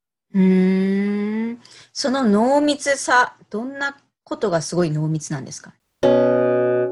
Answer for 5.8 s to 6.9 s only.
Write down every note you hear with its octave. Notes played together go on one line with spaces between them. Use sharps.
B2 C#4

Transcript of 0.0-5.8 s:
うーん。その濃密さ、どんなことがすごい濃密なんですか？